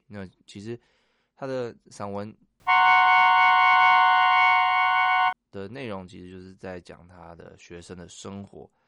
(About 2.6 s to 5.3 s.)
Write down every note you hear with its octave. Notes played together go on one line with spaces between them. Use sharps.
F#5 A#5 C6 C#6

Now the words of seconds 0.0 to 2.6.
那其实他的散文。